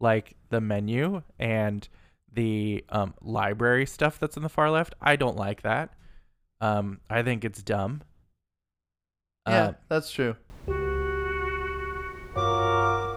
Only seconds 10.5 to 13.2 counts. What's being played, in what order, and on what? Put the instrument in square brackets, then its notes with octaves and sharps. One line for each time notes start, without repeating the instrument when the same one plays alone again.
[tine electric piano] C#2 G4 [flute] F#4
[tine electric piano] G2 C#5 [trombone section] F4 F#4 A#4 [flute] D6